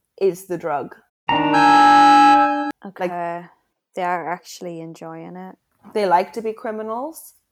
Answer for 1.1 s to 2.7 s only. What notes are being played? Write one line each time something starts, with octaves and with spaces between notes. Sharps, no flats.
D#3 D4 A#5
G#5 E6 G6